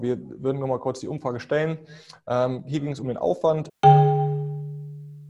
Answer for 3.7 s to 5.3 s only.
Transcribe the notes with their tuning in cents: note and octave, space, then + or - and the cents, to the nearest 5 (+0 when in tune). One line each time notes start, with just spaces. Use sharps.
D3 +0 G#4 +5 G5 +5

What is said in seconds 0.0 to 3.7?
Wir würden nochmal kurz die Umfrage stellen. Ähm, hier ging es um den Aufwand.